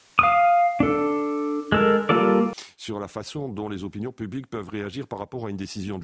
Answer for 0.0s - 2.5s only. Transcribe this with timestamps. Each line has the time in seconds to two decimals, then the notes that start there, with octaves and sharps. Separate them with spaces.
0.19 F5 D#6
0.80 D4 A4
1.72 G#3 A4 A#4
2.09 G3 A#3 F4 A4 D5